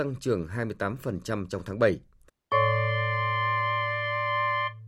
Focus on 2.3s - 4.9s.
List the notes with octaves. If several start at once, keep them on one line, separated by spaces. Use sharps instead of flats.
A2 C#5 D5 C6